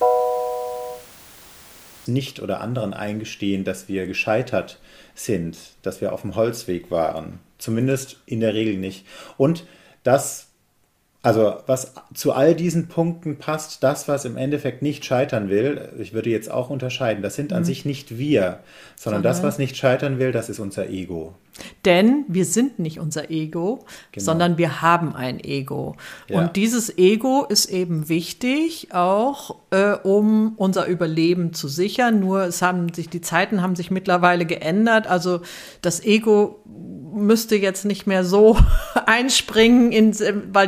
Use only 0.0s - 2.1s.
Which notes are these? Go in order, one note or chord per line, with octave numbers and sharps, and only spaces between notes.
B4 D#5 F#5 B5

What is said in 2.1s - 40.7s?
nicht oder anderen eingestehen, dass wir gescheitert sind, dass wir auf dem Holzweg waren. Zumindest in der Regel nicht. Und das also was zu all diesen Punkten passt, das, was im Endeffekt nicht scheitern will, ich würde jetzt auch unterscheiden, das sind an mhm. sich nicht wir, sondern, sondern, das, was nicht scheitern will, das ist unser Ego. Denn wir sind nicht unser Ego, genau. sondern wir haben ein Ego. Ja. Und dieses Ego ist eben wichtig, auch äh, um unser Überleben zu sichern. Nur es haben sich, die Zeiten haben sich mittlerweile geändert. Also das Ego müsste jetzt nicht mehr so einspringen, in, weil